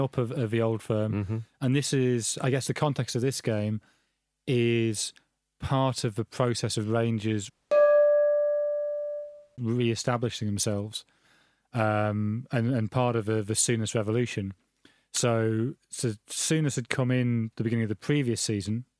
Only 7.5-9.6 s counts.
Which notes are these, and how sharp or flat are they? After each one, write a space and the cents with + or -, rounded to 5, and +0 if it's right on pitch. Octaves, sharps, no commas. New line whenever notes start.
D5 +0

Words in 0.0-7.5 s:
up of, of the old firm, Mhm. and this is, I guess, the context of this game is part of the process of Rangers